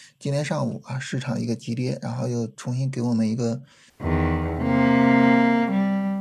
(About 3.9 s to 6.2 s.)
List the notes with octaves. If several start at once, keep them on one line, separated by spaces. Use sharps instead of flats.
E2 D#3
C3 A#3
G3